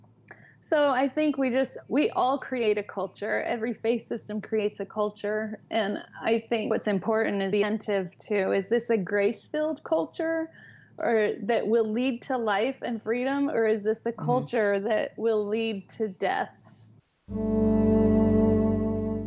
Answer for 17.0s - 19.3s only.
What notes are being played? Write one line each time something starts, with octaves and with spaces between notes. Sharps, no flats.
G1 A3